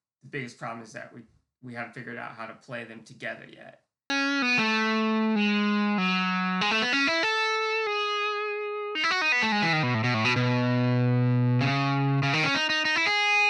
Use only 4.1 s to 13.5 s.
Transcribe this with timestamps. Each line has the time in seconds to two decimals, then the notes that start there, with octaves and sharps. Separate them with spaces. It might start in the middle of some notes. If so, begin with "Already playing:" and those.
Already playing: C#4
4.42 B3
4.59 A3
5.36 G#3
5.98 F#3
6.61 G#3
6.71 A3
6.82 B3
6.93 C#4
7.07 E4
7.23 A4
7.87 G#4
8.95 D#4
9.04 E4
9.11 F#4
9.21 D#4
9.32 B3
9.43 A3
9.52 G#3
9.63 E3
9.73 D#3
9.83 B2
9.94 A2
10.04 B2
10.14 A2
10.25 B2
10.36 B2
11.61 C#3
12.23 C#3
12.33 D#3
12.44 C#4
12.55 D#4
12.70 D#4
12.85 D#4
12.96 E4
13.07 G#4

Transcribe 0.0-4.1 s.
the biggest problem is that we we haven't figured out how to play them together yet.